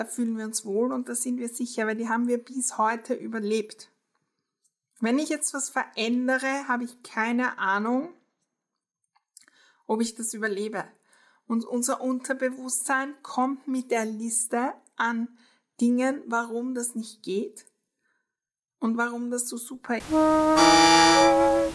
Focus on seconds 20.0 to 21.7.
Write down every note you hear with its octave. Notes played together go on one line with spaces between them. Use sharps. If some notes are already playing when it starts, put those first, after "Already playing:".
D#4
E3 E4 A#4 G#5 D6
C#5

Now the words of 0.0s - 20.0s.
fühlen wir uns wohl und da sind wir sicher, weil die haben wir bis heute überlebt. Wenn ich jetzt was verändere, habe ich keine Ahnung, ob ich das überlebe. Und unser Unterbewusstsein kommt mit der Liste an Dingen, warum das nicht geht und warum das so super